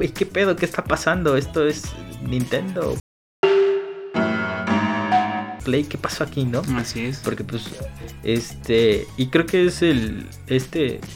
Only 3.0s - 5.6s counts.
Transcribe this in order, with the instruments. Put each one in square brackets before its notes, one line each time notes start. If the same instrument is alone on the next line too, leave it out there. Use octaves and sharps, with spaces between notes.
[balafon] G4
[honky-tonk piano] F#2 A2 E3
A1 G#2
[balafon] F#5